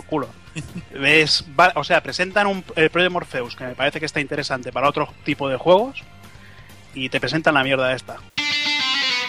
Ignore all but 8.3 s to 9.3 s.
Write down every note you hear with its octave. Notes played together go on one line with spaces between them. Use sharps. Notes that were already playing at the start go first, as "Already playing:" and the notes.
D4
D4
D4
C4
C#4
C4
B3